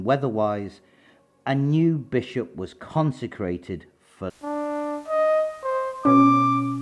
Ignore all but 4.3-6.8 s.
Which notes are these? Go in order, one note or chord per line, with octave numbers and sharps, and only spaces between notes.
D4
D#5
C5
B2 C#4 D6